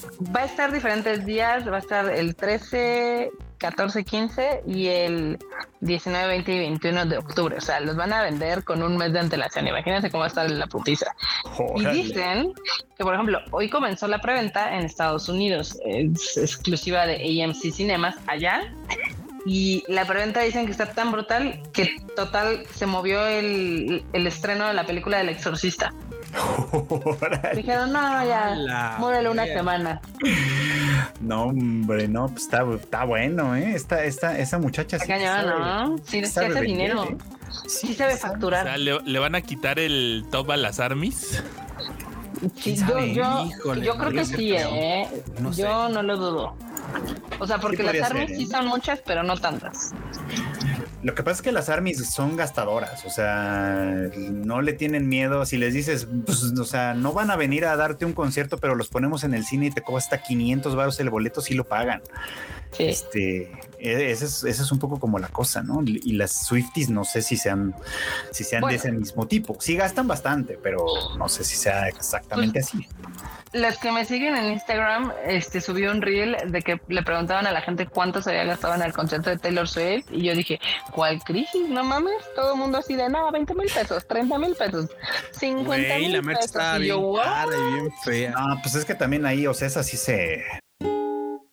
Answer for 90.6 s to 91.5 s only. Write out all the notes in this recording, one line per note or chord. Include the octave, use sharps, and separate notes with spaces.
D4 G#4